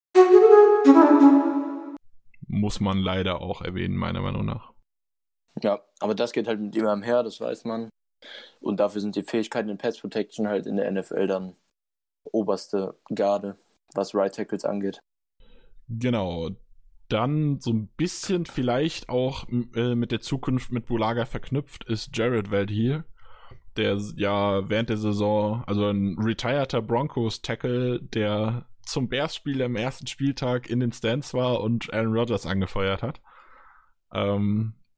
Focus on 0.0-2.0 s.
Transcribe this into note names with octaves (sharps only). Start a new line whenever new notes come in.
F#4
G#4
A4
G#4
C#4
E4
D4
C#4